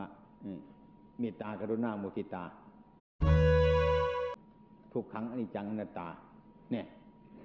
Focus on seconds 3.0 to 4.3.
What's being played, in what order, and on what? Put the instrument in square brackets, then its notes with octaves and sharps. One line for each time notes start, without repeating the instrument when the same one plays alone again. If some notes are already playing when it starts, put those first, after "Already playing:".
[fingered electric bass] D#2 [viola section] B4 C#5